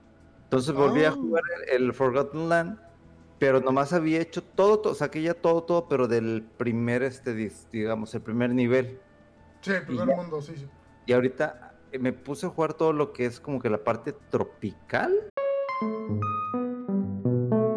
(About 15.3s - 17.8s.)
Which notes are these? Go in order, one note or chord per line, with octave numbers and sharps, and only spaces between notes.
C#5
C6
A3
G#2
D#6
B3
G3
G2
B2
A3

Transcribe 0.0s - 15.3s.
Entonces volví a oh. jugar el, Forgotten Land, pero nomás había hecho todo, todo, saqué ya todo, todo, pero del primer, este, digamos, el primer nivel. Sí, el primer mundo, sí, sí. Y ahorita eh, me puse a jugar todo lo que es como que la parte tropical.